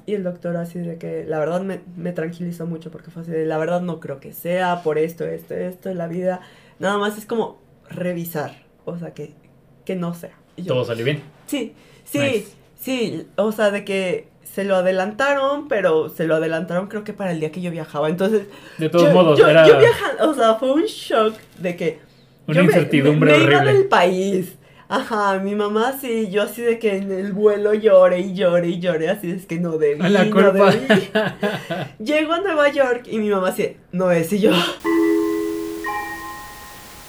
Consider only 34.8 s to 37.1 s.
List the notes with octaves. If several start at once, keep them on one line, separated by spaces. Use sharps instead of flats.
E4 G#4 C6 B6
G#5 C6 A#6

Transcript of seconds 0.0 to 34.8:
Y el doctor así de que la verdad me, me tranquilizó mucho porque fue así de, la verdad no creo que sea por esto, esto, esto, la vida. Nada más es como revisar. O sea, que, que no sea. Yo, Todo salió bien. Sí, sí, Nice. sí, o sea, de que se lo adelantaron, pero se lo adelantaron creo que para el día que yo viajaba. Entonces, De todos yo, modos, yo, era yo viaja- o sea, fue un shock de que una yo me- incertidumbre me, me iba horrible. del país. Ajá, mi mamá sí, yo así de que en el vuelo lloré y lloré y lloré, así es que no debí, A la no debí. Llego a Nueva York y mi mamá así, no es, y yo,